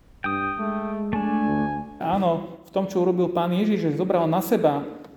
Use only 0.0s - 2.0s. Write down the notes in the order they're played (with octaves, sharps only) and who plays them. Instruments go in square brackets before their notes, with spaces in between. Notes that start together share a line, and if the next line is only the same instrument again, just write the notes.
[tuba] G2 [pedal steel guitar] G5 D#6
[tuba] G#3 [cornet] A3
[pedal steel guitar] A3 D4 [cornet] G#5
[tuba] D2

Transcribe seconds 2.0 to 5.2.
áno, v tom, čo urobil Pán Ježiš, že zobral na seba